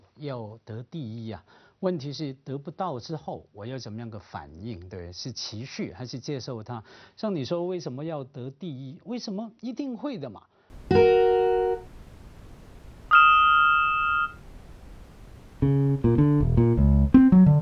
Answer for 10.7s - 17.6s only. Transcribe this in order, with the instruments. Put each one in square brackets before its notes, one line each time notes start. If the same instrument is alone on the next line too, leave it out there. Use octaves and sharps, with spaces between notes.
[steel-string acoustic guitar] F#4 A#4
[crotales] D#6 F6 E7
[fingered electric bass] C#3
A#2
D3
E1
A#2
C#2
C4
F#3
D3